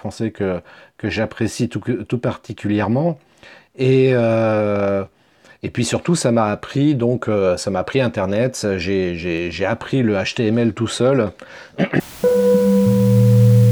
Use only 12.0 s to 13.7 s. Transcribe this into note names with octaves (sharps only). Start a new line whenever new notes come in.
G3 B4
G3
A#2
A#2
A#2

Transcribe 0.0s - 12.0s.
français que, que j'apprécie tout, tout, particulièrement. Et, euh, et puis surtout ça m'a appris donc euh, ça m'a appris Internet. J'ai appris le HTML tout seul.